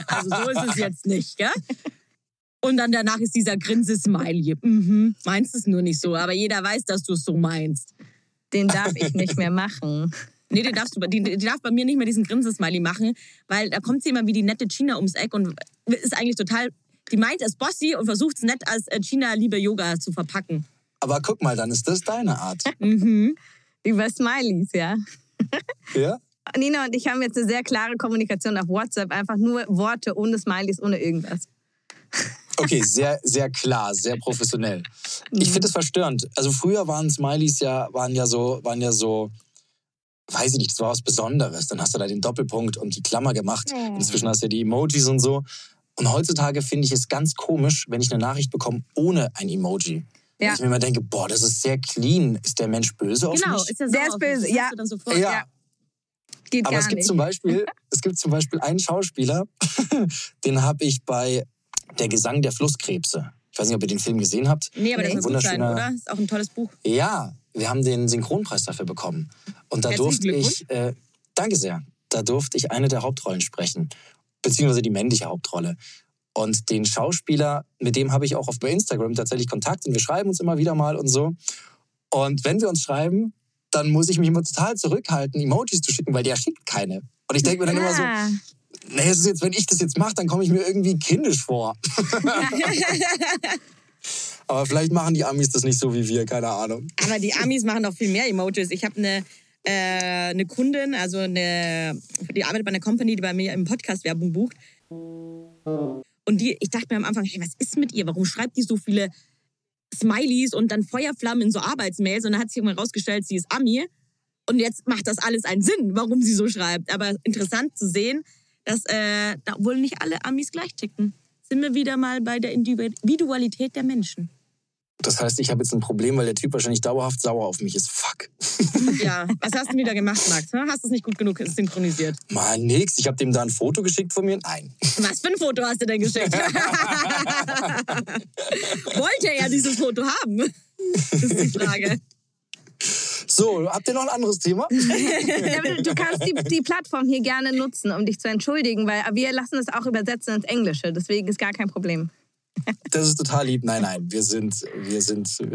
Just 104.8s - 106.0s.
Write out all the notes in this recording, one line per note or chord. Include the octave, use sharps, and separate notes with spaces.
E3
D#3
D3
C3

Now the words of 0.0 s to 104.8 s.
Also so ist es jetzt nicht, gell? Und dann danach ist dieser Grinse-Smiley. Mhm. Meinst es nur nicht so, aber jeder weiß, dass du es so meinst. Den darf ich nicht mehr machen. Nee, die, darfst du, die, die darf bei mir nicht mehr diesen Grinse-Smiley machen, weil da kommt sie immer wie die nette China ums Eck und ist eigentlich total. Die meint es bossy und versucht es nett als äh, China liebe Yoga zu verpacken. Aber guck mal, dann ist das deine Art. Mhm. Über Smileys, ja. Ja? Nina und ich haben jetzt eine sehr klare Kommunikation auf WhatsApp. Einfach nur Worte ohne Smileys, ohne irgendwas. Okay, sehr, sehr klar, sehr professionell. Ich finde es verstörend. Also früher waren Smileys ja, waren ja so, waren ja so, weiß ich nicht, das war was Besonderes. Dann hast du da den Doppelpunkt und die Klammer gemacht. Inzwischen hast du ja die Emojis und so. Und heutzutage finde ich es ganz komisch, wenn ich eine Nachricht bekomme ohne ein Emoji. Ja. Ich mir immer denke, boah, das ist sehr clean. Ist der Mensch böse auf Genau, mich? ist ja Der sauer ist auf mich. böse, ja. sofort. ja. Geht Aber gar es gibt nicht. zum Beispiel, es gibt zum Beispiel einen Schauspieler, den habe ich bei Der Gesang der Flusskrebse. Ich weiß nicht, ob ihr den Film gesehen habt. Nee, aber das Nee. sein, Wunderschöner- oder? Ist auch ein tolles Buch. Ja, wir haben den Synchronpreis dafür bekommen. Und da durfte ich, äh, danke sehr, da durfte ich eine der Hauptrollen sprechen, beziehungsweise die männliche Hauptrolle. Und den Schauspieler, mit dem habe ich auch auf bei Instagram tatsächlich Kontakt und wir schreiben uns immer wieder mal und so. Und wenn wir uns schreiben, dann muss ich mich immer total zurückhalten, Emojis zu schicken, weil der schickt keine. Und ich denke mir dann immer so, Nee, es ist jetzt, wenn ich das jetzt mache, dann komme ich mir irgendwie kindisch vor. Aber vielleicht machen die Amis das nicht so wie wir, keine Ahnung. Aber die Amis machen doch viel mehr Emojis. Ich habe eine, äh, eine Kundin, also eine, die arbeitet bei einer Company, die bei mir im Podcast Werbung bucht.